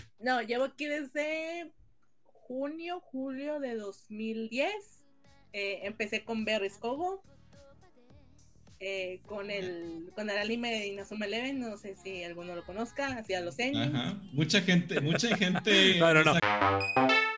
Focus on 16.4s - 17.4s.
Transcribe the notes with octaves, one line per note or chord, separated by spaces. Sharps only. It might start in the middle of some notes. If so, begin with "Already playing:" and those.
G#2
G2
D#7
C3
A4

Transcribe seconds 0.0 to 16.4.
No, llevo aquí desde junio, julio de 2010. Eh, empecé con Berries Kobo. Eh, con el con el anime de Inazuma Eleven, no sé si alguno lo conozca, hacía los. Ajá. Mucha gente, mucha gente No, no, nos no.